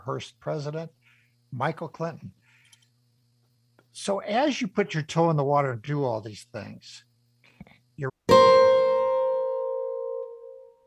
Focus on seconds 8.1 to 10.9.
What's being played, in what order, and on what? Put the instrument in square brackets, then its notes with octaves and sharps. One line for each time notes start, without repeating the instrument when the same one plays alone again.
[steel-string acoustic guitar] A#4 C5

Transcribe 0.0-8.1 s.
Hearst president Michael Clinton. So, as you put your toe in the water and do all these things, you're